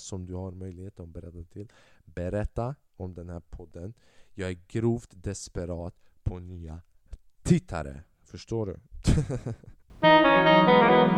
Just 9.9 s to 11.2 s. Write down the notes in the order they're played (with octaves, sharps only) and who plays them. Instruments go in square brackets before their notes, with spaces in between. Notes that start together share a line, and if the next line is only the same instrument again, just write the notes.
[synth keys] E3 [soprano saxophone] D#4
[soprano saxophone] C#4
[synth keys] F#3
[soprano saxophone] D#4
[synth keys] G#3 [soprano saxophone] B3
[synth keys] E3 [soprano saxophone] A#3
[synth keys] F#3 [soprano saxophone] B3